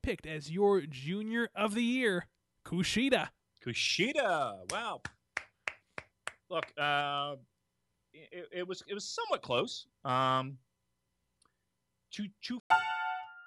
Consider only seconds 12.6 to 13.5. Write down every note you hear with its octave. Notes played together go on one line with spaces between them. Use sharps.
F#5 A5 F6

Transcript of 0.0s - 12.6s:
picked as your Junior of the Year, Kushida. Kushida. Wow. Look, uh, it, it was it was somewhat close. Um, two two